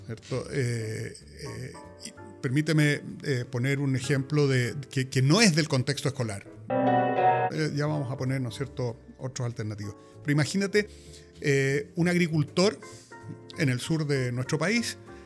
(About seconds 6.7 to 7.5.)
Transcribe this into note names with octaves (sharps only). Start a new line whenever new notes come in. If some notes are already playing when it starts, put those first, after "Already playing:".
Already playing: B2 G3 C4
F#4 F#5
B2 F#3 A#3